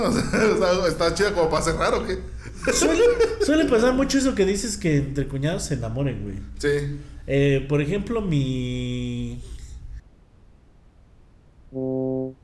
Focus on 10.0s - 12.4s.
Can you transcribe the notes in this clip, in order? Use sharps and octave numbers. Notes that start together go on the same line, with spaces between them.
C3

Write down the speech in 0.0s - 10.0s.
O sea, está chida como para cerrar, ¿o qué? Suele, suele pasar mucho eso que dices que entre cuñados se enamoren, güey. Sí. Eh, por ejemplo, mi.